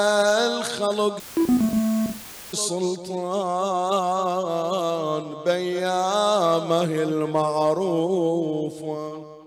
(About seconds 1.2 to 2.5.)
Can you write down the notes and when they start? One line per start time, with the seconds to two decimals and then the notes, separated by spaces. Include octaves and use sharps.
1.37 E4
1.49 B3
1.61 A3
1.72 A3